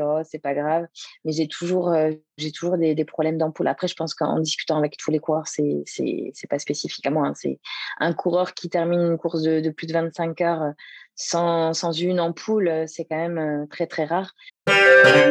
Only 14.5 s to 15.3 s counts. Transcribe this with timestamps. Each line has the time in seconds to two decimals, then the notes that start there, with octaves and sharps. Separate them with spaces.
14.67 G3 B4
14.86 C5
15.04 C3 B4 D5
15.12 D3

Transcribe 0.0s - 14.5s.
Oh, c'est pas grave. Mais j'ai toujours euh, j'ai toujours des, des problèmes d'ampoule. Après, je pense qu'en discutant avec tous les coureurs, c'est c'est pas spécifique à moi. Hein. C'est un coureur qui termine une course de plus de 25 heures sans, sans une ampoule, c'est quand même très très rare,